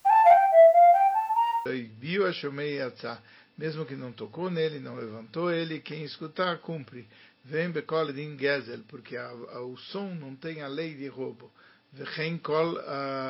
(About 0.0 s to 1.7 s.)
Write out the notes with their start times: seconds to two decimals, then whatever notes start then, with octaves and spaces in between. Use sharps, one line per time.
0.05 G5
0.10 A5
0.25 F5
0.30 G5
0.52 E5
0.73 F5
0.93 G5
1.14 A5
1.35 A#5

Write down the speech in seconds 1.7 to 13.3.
Mesmo que não tocou nele, não levantou ele, quem escutar, cumpre. Vem bekol din gezel, porque a, a, o som não tem a lei de roubo. Vem kol,